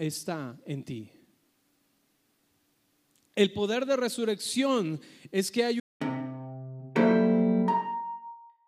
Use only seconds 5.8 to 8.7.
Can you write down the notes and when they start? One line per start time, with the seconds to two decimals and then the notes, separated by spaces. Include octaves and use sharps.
6.01 C3
6.96 F#3 G3 A#3 E4 A4 C5
7.68 A#5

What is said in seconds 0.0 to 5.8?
está en ti. El poder de resurrección es que hay